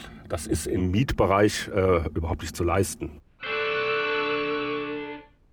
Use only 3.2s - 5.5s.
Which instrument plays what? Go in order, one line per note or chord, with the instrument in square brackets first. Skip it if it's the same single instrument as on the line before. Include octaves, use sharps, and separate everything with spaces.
[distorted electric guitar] D4 C5 [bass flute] A4 [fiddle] C#6 D6 [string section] E6 F#6